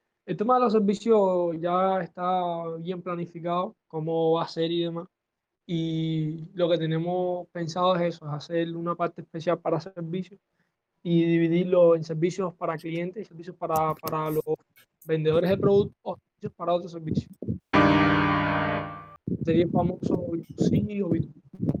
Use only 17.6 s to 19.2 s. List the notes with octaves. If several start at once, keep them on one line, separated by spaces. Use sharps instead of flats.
C#2 G2 D#3 D4 D#4 D6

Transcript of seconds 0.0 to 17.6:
el tema de los servicios ya está bien planificado, cómo va a ser y demás. Y lo que tenemos pensado es eso, es hacer una parte especial para servicios y dividirlo en servicios para clientes y servicios para, para los vendedores de productos o servicios para otros servicios.